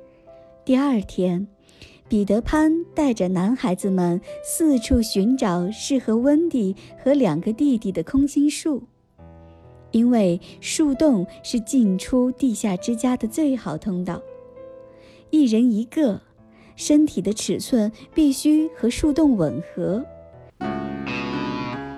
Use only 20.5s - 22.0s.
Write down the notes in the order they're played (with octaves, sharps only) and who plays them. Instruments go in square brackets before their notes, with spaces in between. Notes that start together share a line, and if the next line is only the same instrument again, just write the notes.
[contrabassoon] C#2 [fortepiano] A2 F#4
[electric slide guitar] B2
[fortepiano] D3
C#3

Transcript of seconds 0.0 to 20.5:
第二天。彼得潘带着男孩子们四处寻找适合温迪和两个弟弟的空心树，因为树洞是进出地下之家的最好通道。一人一个，身体的尺寸必须和树洞吻合，